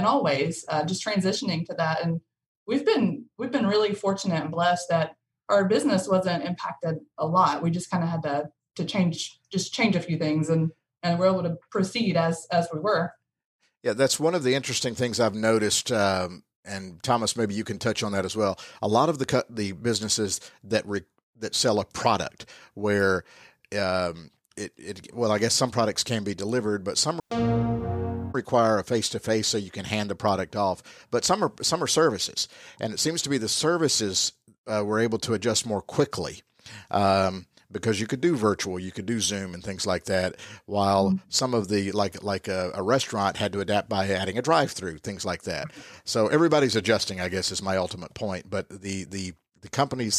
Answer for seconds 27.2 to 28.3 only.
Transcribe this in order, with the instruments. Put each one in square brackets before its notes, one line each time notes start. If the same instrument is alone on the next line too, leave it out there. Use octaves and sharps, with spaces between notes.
[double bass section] B1 A#2 [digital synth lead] A#3
[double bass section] F#2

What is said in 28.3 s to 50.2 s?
require a face to face so you can hand the product off. But some are some are services, and it seems to be the services uh, were able to adjust more quickly. Um, because you could do virtual, you could do Zoom and things like that. While mm-hmm. some of the like like a, a, restaurant had to adapt by adding a drive-through, things like that. So everybody's adjusting, I guess, is my ultimate point. But the the the companies